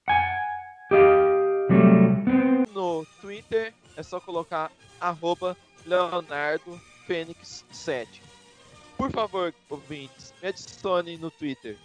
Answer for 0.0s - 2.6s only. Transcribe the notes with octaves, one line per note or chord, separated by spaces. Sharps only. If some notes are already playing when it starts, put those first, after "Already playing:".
F#5 G#5
G4 D#5 F5
C3 F#3 G3 A3
B3 C4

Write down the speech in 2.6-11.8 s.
no Twitter é só colocar arroba Leonardo Fênix 7. Por favor, ouvintes, me adicione no Twitter.